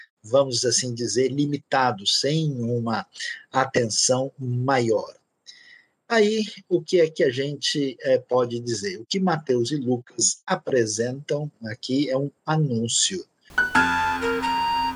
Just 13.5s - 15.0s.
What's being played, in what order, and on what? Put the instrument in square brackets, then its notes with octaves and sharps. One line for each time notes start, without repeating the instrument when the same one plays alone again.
[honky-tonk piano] F#6
[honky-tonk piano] F2 F6 G#6 [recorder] A5
[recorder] A#4
A#5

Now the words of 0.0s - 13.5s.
vamos assim dizer, limitado, sem uma atenção maior. Aí, o que é que a gente é, pode dizer? O que Mateus e Lucas apresentam aqui é um anúncio,